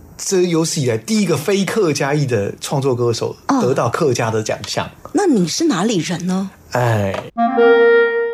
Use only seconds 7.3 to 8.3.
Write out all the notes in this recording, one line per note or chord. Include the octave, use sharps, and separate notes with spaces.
A#3
C4
A#4